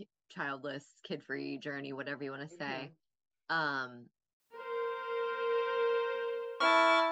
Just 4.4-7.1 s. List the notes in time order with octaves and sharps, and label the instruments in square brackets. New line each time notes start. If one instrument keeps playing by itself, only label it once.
[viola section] A#4 C5
[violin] E4 A5 [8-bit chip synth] C#6 F6